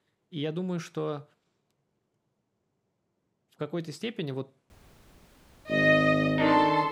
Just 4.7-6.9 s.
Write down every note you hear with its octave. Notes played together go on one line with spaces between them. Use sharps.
G#1 D#5
D#3 D4 D#4 A4 C6